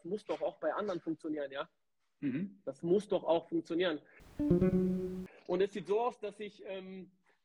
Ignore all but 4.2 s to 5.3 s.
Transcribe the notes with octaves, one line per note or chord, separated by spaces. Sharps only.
D4
F3
F#3
F#3